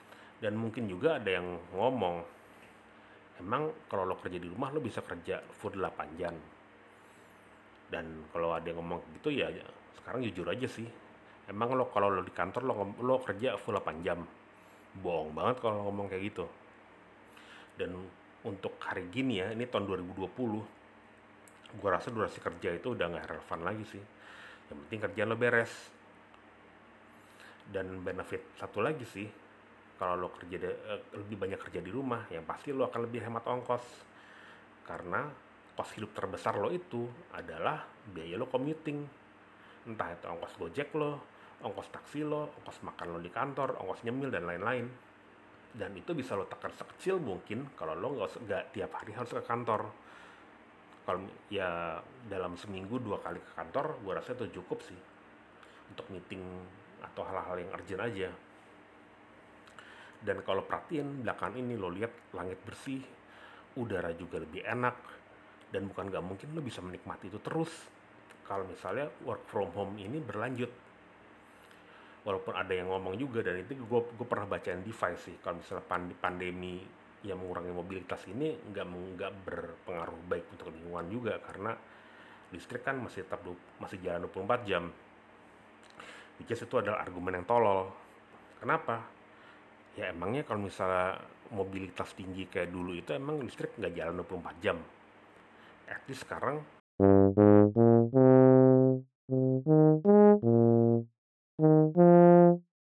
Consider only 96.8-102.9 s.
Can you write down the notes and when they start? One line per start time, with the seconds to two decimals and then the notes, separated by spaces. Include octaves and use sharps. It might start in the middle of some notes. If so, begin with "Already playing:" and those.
97.00 G2
97.37 G#2
97.77 A#2
98.15 C3
99.30 C3
99.67 D#3
100.05 G#3
100.43 A#2
101.59 D#3
101.97 F3